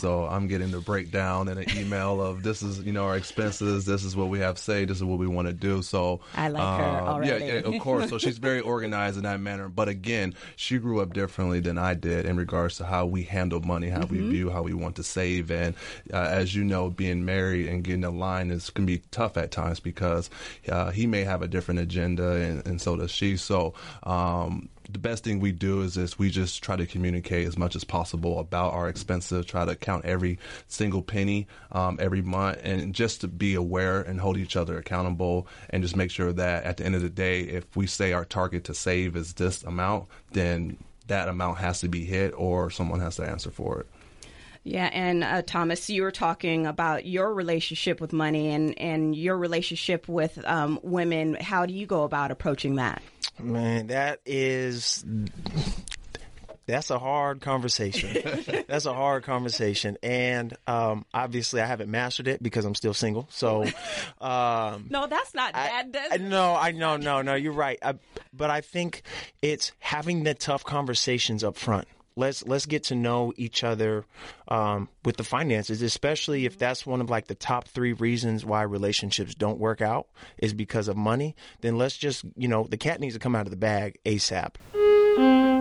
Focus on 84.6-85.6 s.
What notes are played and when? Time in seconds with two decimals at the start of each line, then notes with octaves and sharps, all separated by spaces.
84.75 G#4
85.20 C4